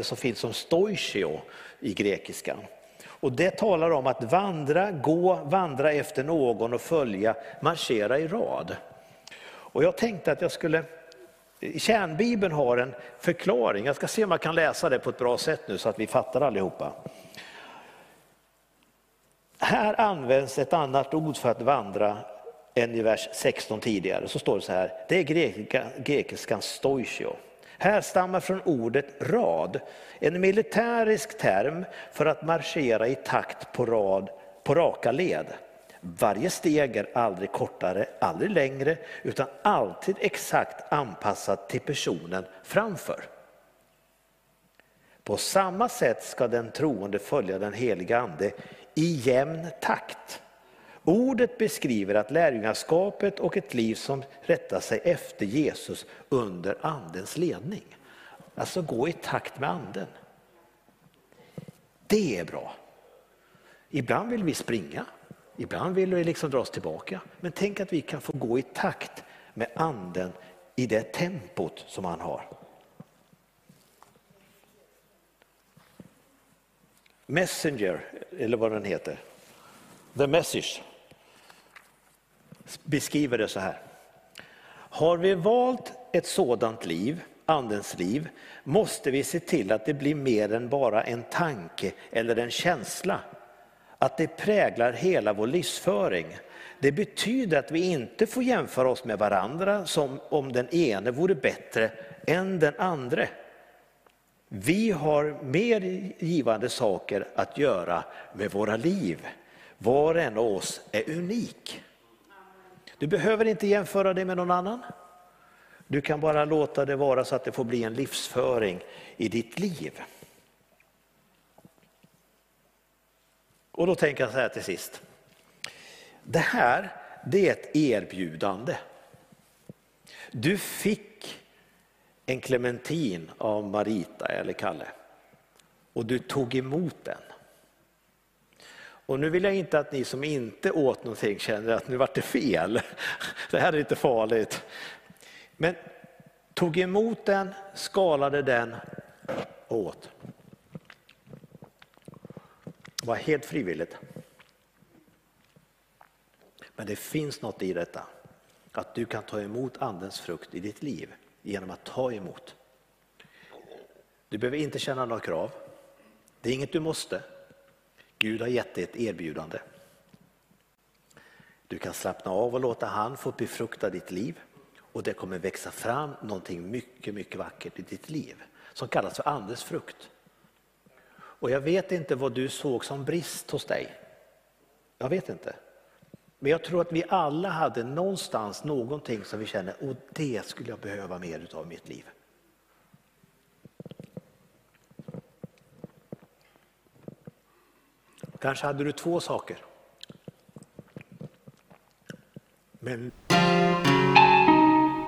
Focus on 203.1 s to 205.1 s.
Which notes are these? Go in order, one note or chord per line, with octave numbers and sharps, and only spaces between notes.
F3 G3 F4
C#3 F#3
G#5 A5
D#4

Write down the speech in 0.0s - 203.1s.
så fint som stoichio i grekiskan. Och det talar om att vandra, gå, vandra efter någon och följa, marschera i rad. Och jag tänkte att jag skulle, kärnbibeln har en förklaring, jag ska se om jag kan läsa det på ett bra sätt nu så att vi fattar allihopa. Här används ett annat ord för att vandra än i vers 16 tidigare. Så står det så här, det är grekiskan stoichio. Här stammar från ordet rad, en militärisk term för att marschera i takt på, rad, på raka led. Varje steg är aldrig kortare, aldrig längre, utan alltid exakt anpassat till personen framför. På samma sätt ska den troende följa den heliga ande i jämn takt. Ordet beskriver att lärjungaskapet och ett liv som rättar sig efter Jesus under andens ledning. Alltså gå i takt med anden. Det är bra. Ibland vill vi springa, ibland vill vi liksom dra oss tillbaka. Men tänk att vi kan få gå i takt med anden i det tempot som han har. Messenger, eller vad den heter. The Message beskriver det så här. Har vi valt ett sådant liv, andens liv, måste vi se till att det blir mer än bara en tanke eller en känsla. Att det präglar hela vår livsföring. Det betyder att vi inte får jämföra oss med varandra som om den ene vore bättre än den andra. Vi har mer givande saker att göra med våra liv. Var och en av oss är unik. Du behöver inte jämföra dig med någon annan. Du kan bara låta det vara så att det får bli en livsföring i ditt liv. Och då tänker jag så här till sist. Det här det är ett erbjudande. Du fick en clementin av Marita eller Kalle och du tog emot den. Och nu vill jag inte att ni som inte åt någonting känner att nu vart det fel. Det här är inte farligt. Men tog emot den, skalade den och åt. Det var helt frivilligt. Men det finns något i detta. Att du kan ta emot andens frukt i ditt liv genom att ta emot. Du behöver inte känna några krav. Det är inget du måste. Gud har gett dig ett erbjudande. Du kan slappna av och låta han få befrukta ditt liv och det kommer växa fram någonting mycket, mycket vackert i ditt liv som kallas för andens frukt. Och jag vet inte vad du såg som brist hos dig. Jag vet inte. Men jag tror att vi alla hade någonstans någonting som vi känner, och det skulle jag behöva mer utav i mitt liv. Kanske hade du två saker. Men